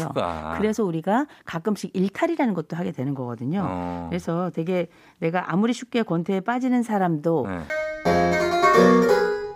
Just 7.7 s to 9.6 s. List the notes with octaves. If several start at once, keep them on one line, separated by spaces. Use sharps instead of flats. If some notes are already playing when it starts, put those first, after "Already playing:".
Already playing: D#4
F2 F3 G#3
D#4
F4
F4
D#4 F#4
B2 F#3 A#3 A#4 D5
A#4
G#4 B4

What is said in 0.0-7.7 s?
휴가. 그래서 우리가 가끔씩 일탈이라는 것도 하게 되는 거거든요. 어. 그래서 되게 내가 아무리 쉽게 권태에 빠지는 사람도 네.